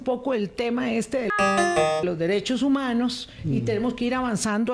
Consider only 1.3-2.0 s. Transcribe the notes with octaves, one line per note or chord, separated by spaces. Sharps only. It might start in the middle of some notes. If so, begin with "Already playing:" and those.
Already playing: G#4
G3
F4
D#3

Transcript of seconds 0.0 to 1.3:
poco el tema este de